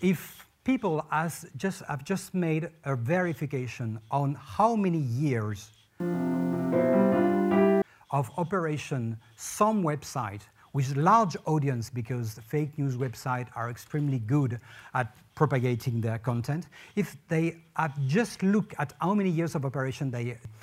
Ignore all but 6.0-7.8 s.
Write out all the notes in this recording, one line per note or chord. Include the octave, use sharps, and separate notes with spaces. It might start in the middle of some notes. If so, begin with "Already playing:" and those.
Already playing: F3 D4
C3
F3
C3
B2 C4 E4
G3
G3 D4 F4
G3
G3 E4 G4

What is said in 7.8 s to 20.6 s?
of operation some website with large audience because fake news websites are extremely good at propagating their content. If they had just looked at how many years of operation they,